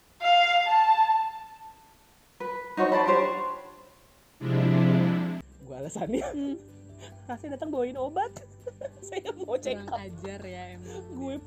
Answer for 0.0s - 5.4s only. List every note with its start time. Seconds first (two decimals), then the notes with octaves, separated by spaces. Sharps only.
0.22 F5
0.67 A5
2.40 B4
2.77 D#4 F#4 C5 C#5
2.92 C5 D5 A5 B5
3.07 D4 G4 C5 C#5
4.39 C3 F3 G#3 D4 E4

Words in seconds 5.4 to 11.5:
Gue alasannya. Hmm. Kasih datang bawain obat. Saya mau check kurang up. ajar ya emang gue gitu.